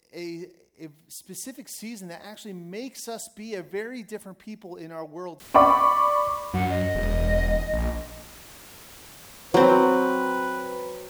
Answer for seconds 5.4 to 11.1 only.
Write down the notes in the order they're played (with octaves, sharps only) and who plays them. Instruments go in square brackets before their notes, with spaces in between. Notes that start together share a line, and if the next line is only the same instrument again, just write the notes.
[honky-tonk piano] D5 B5 C#6 D6
[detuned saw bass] F#2 [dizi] F#5
[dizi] D#5
[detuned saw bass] E1
A#1
[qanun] F#3 C4 [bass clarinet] B4